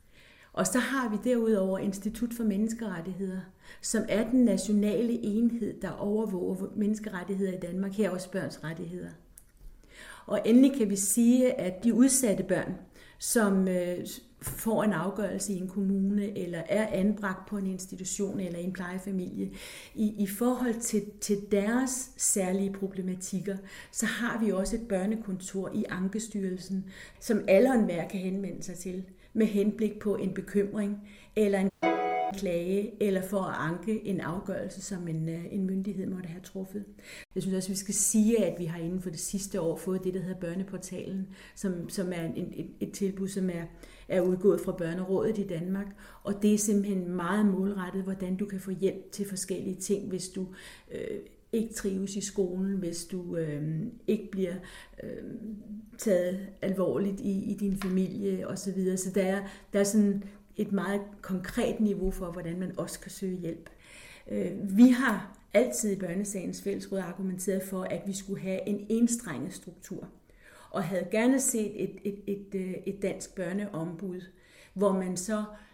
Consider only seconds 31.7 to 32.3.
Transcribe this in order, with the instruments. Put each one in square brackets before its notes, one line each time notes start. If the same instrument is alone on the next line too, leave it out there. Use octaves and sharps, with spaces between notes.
[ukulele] E4 G#4 B4 F#5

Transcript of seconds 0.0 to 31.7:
Og så har vi derudover Institut for Menneskerettigheder, som er den nationale enhed, der overvåger menneskerettigheder i Danmark, her også børns rettigheder. Og endelig kan vi sige, at de udsatte børn, som øh, får en afgørelse i en kommune, eller er anbragt på en institution eller i en plejefamilie, i, i forhold til, til deres særlige problematikker, så har vi også et børnekontor i Ankestyrelsen, som alle og enhver kan henvende sig til med henblik på en bekymring eller en